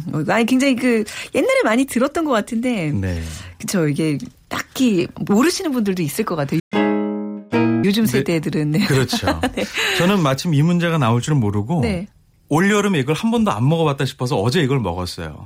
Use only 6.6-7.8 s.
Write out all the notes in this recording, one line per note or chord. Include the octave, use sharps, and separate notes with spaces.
G#3 D#4 G#4 C#5 E5
A#2 A#3 E4 A#4 D#5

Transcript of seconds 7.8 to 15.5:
요즘 세대들은. 네. 그렇죠. 저는 마침 이 문제가 나올 줄은 모르고 네. 올여름에 이걸 한 번도 안 먹어봤다 싶어서 어제 이걸 먹었어요.